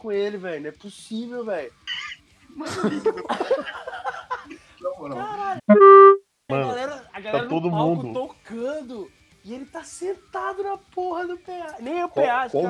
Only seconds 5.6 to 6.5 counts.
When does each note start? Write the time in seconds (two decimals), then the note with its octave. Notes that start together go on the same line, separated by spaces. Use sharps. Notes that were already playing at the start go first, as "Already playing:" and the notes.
5.69 G#3
5.75 G#4
5.80 G4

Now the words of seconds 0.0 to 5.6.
com ele, velho. Não é possível, velho. Caralho,